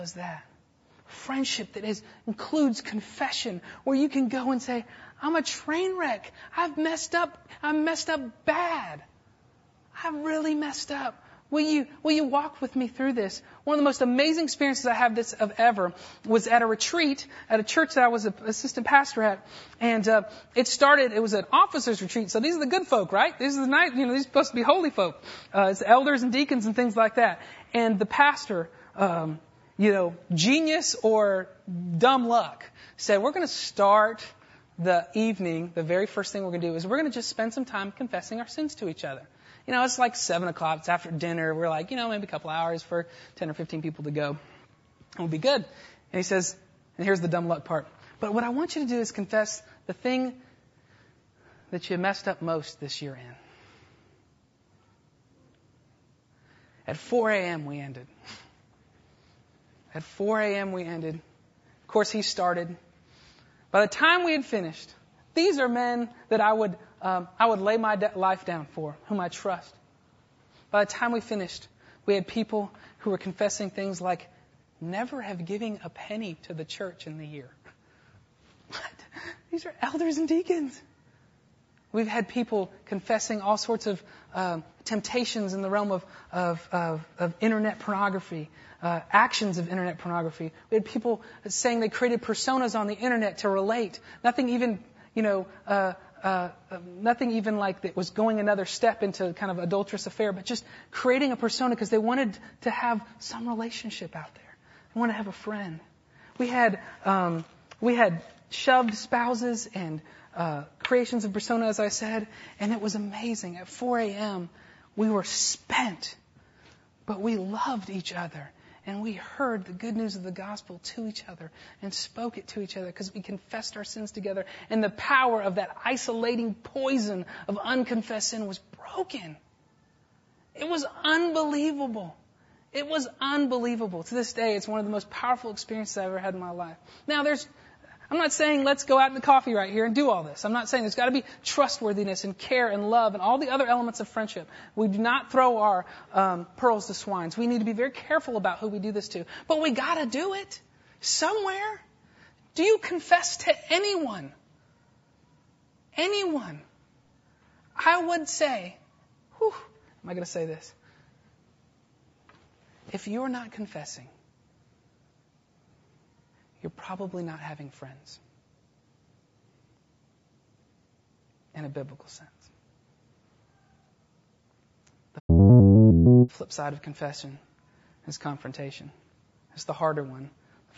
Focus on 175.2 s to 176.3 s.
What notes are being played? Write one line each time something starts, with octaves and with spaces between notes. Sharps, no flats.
E2
G2
B2
G2
A2
E2
B2